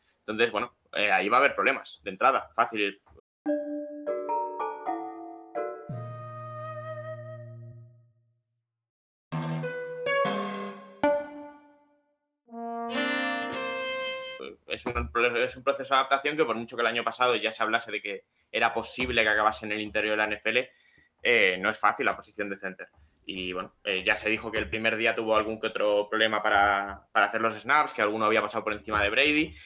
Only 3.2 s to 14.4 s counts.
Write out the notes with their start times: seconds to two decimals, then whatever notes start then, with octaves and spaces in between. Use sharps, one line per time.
3.46 D4 D5
4.07 F#4 G#4 A#4 D5
4.29 A4 A#5
4.60 A4 C5 G#5 A5 D6
4.86 E4 F5 F#5 D#6
5.55 F#4 A4 A#4 C5 D5 F5
5.89 A#2 D#5
9.32 D#2
9.63 B4
10.06 C#5
10.25 G3
11.03 D4
12.48 A#3
12.91 C4 D4
13.53 C5